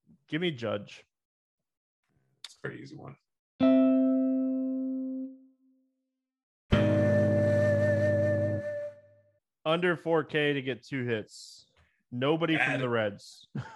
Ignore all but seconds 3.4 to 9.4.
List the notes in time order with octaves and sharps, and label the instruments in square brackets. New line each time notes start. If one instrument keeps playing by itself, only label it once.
[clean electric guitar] C4 E5
[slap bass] G#2 B2 D#3 [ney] D5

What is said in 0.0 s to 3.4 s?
give me Judge. It's a pretty easy one.